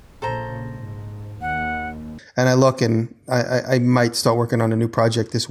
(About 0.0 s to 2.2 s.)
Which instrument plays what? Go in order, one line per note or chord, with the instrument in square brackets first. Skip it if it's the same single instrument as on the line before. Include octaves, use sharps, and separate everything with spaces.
[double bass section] A#1 C#3 [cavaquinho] A4 C5 A#5
[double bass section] G#2
[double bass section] D#2 [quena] F#5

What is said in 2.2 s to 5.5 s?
And I look and I, I, I might start working on a new project this